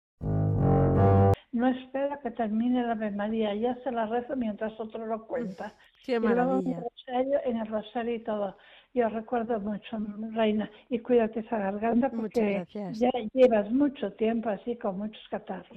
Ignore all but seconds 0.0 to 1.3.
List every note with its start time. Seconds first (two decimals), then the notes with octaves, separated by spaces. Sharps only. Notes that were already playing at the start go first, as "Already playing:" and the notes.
0.22 G#1
0.57 F#1
0.95 G2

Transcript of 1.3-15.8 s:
no espera que termine la Ave María, ya se la rezo mientras otro lo cuenta. Qué maravilla. en, el rosario, en el rosario y todo. Yo recuerdo mucho, Reina, y cuídate esa garganta porque ya llevas mucho tiempo así con muchos catarros.